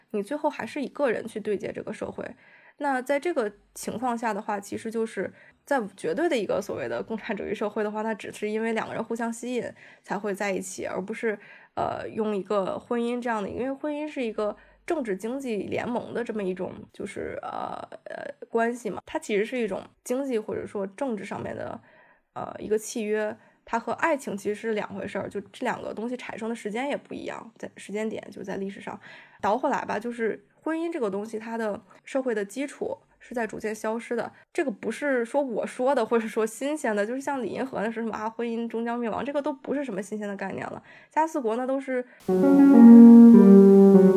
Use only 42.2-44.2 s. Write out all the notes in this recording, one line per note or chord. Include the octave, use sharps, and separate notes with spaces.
F#3
C#4
C#4
A#3
G3
F#3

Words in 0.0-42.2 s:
你最后还是以个人去对接这个社会。那在这个情况下的话，其实就是在绝对的一个所谓的共产主义社会的话，那只是因为两个人互相吸引才会在一起，而不是呃用一个婚姻这样的，因为婚姻是一个。政治经济联盟的这么一种就是呃呃关系嘛，它其实是一种经济或者说政治上面的呃一个契约，它和爱情其实是两回事儿，就这两个东西产生的时间也不一样，在时间点就在历史上。倒回来吧，就是婚姻这个东西，它的社会的基础是在逐渐消失的，这个不是说我说的或者说新鲜的，就是像李银河那是什么啊，婚姻终将灭亡，这个都不是什么新鲜的概念了，加四国那都是